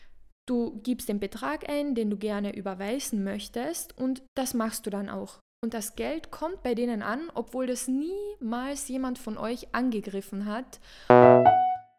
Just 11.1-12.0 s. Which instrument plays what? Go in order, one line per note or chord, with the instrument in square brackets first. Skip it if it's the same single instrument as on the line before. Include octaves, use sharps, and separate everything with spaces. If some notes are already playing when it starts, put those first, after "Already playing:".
Already playing: [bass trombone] B2
[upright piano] E5
F#5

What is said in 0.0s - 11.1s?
Du gibst den Betrag ein, den du gerne überweisen möchtest und das machst du dann auch. Und das Geld kommt bei denen an, obwohl das niemals jemand von euch angegriffen hat